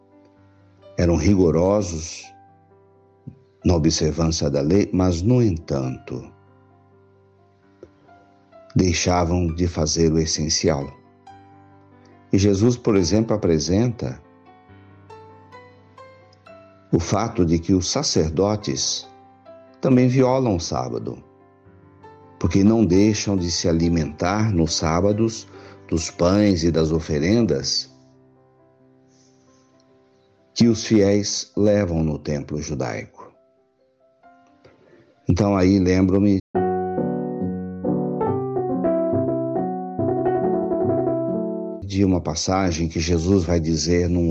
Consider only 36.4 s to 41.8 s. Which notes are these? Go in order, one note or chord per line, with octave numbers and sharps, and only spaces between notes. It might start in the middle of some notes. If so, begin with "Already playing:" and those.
F#2 F#4
D3 F#3 B3 D4
F#2
D3 F#3 B3 D4
A4
C3 G4
F#4
C4
F#3
E4
C3 E4
E4
F#3 C4 F#4
C3 E4
F#4
E4
F#4
E4
F#3 A3 F#4
E4
F#4
E4
F#4
C3 E4
F#4
E4
F#3 A3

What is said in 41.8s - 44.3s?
de uma passagem que Jesus vai dizer num